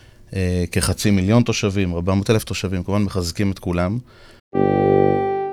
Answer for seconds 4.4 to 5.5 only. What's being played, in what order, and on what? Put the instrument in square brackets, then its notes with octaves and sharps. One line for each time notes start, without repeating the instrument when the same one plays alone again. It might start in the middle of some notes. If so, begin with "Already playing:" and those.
[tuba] G1 [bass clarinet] G4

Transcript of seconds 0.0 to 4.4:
כחצי מיליון תושבים, 400 אלף תושבים, כמובן מחזקים את כולם.